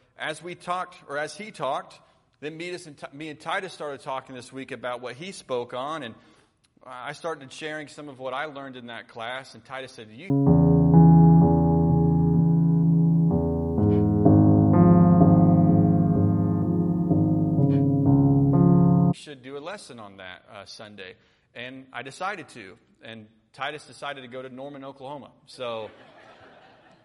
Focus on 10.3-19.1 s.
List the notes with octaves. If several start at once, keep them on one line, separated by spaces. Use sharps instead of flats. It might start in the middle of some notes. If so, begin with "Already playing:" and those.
Already playing: C#3
E2
E3
E2
C#3
E2
E3
E2
G#2
G#1
F3
G#1
G#2
G#1
F3
G#1
C#3
C#2
F3